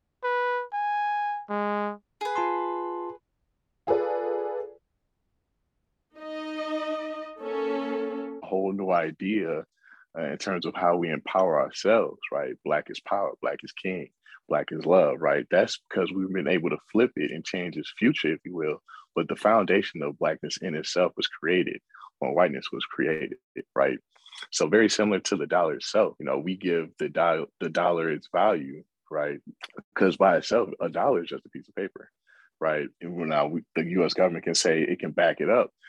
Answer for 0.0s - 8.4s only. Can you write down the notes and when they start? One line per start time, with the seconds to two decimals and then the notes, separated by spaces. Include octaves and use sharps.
0.24 B4
0.73 G#5
1.50 G#3
2.21 G#4 B4
2.36 F4 A5 C6
3.87 F4 G#4 A4 B4 D5
6.16 D#4 D#5
7.41 A#3 C#4 A4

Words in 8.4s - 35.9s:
whole new idea uh, in terms of how we empower ourselves, right? Black is power, black is king, black is love, right? That's because we've been able to flip it and change its future, if you will. But the foundation of blackness in itself was created when whiteness was created, right? So very similar to the dollar itself. You know, we give the dollar the dollar its value, right? Because by itself, a dollar is just a piece of paper, right? And now we, the U.S. government can say it can back it up,